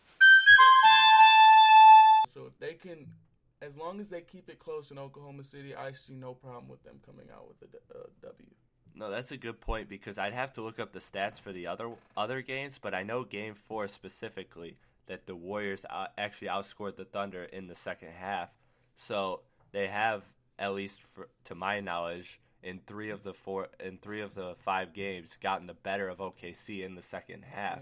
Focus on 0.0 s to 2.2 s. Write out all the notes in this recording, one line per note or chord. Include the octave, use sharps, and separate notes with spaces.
G6
G#6
C6
A5
A5